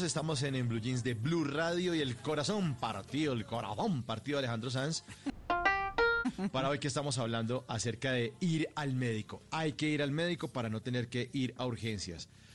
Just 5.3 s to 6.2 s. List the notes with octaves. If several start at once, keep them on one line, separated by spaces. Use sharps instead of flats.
F4
G4
A#4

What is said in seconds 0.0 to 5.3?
Estamos en, en Blue Jeans de Blue Radio y el corazón partido, el corazón partido Alejandro Sanz.